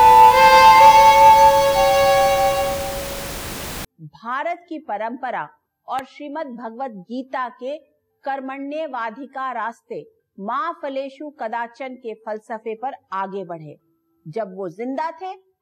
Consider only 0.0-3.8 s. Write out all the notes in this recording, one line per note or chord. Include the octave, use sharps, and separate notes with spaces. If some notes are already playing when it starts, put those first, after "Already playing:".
Already playing: B4 A5
C5
C#5
C#5
G5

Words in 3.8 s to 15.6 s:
भारत की परंपरा और श्रीमद् भगवत गीता के कर्मण्यवाधिका रास्ते माँ फलेशु कदाचन के फलसफे पर आगे बढ़े। जब वो ज़िंदा थे,